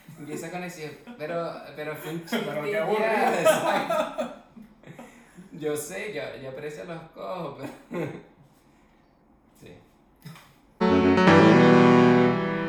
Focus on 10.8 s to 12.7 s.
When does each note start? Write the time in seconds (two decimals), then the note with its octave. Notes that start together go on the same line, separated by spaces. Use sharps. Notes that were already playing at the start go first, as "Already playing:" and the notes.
Already playing: F#3 A3
10.89 F#2
11.02 F#2
11.17 F#3
11.27 G2 E3 G3
11.40 A2
11.53 B2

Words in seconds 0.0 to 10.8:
Empieza con ese, pero, pero fue un chiste. Pero qué aburrido. Yo sé, yo, yo aprecio los cojos, pero... Sí.